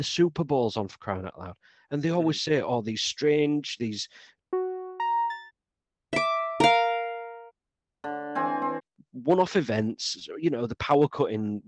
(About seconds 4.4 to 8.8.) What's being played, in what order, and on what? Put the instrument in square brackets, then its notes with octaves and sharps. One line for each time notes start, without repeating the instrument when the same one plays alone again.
[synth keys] F#4
A#5
A6
[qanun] E5 D6
A#4 F5
[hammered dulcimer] D3
E3 C4 G#5
C4